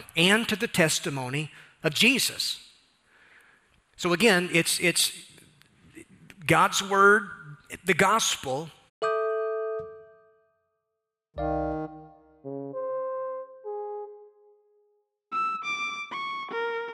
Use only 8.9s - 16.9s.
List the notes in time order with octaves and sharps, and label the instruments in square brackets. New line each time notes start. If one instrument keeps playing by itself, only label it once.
[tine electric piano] A4 E5 D6 D#6 G6
[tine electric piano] C2 D5 F5 [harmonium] D#3
[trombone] C#3
C5
G#4
[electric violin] E6
D6
C#6
A#4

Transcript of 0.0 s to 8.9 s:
and to the testimony of Jesus. So again, it's, it's God's Word, the gospel,